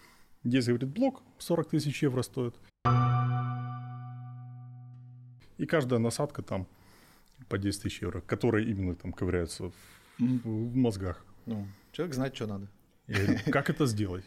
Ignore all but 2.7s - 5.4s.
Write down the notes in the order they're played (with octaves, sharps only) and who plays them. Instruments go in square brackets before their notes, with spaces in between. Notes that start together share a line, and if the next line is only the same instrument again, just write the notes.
[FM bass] B2 [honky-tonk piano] F#5 D6 E6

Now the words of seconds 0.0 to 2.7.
Здесь, говорит, блок 40 тысяч евро стоит.